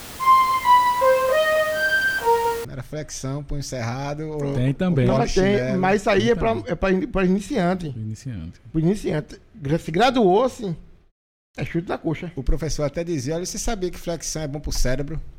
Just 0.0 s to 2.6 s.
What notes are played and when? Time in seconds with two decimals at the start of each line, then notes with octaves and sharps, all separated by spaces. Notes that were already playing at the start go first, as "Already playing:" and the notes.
0.22 C6
0.65 B5
1.01 C5
1.33 D#5
1.75 G6
2.24 A#4